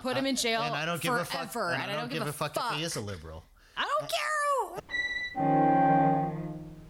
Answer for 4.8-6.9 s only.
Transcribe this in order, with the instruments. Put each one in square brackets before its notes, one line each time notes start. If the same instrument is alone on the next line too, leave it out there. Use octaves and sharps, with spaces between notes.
[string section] B6
[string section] D#3 F3 [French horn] C#4 [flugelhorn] G5